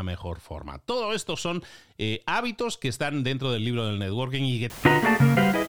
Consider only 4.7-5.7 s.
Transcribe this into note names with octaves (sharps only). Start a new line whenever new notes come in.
D3 F4 F#4 B4 D#5 A#5
A3 A#3 F#4 G#4 D5 A5
C#3 A#3 A#4
G3 F#4 G4 B4 C5 F5
E4 G#4 B4 D#5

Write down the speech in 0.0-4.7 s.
mejor forma. Todo esto son eh, hábitos que están dentro del libro del networking y que